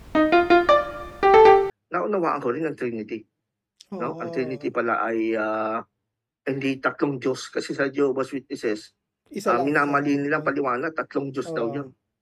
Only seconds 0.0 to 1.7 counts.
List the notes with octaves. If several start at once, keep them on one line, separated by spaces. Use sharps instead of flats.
D#4
F4
F4
D5
G4
A4
G4